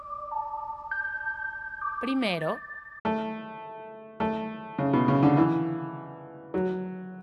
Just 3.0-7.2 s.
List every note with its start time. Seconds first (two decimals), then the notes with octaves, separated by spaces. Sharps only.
3.05 A3
4.20 A3
4.78 C#3
4.93 B2
5.08 C#3
5.23 D3
5.37 E3
6.54 F#3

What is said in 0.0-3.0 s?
Primero,